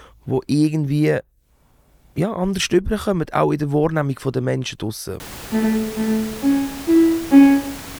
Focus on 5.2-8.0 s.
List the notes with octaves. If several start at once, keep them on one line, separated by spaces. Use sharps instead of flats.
A3
A3
C#4
E4
C#4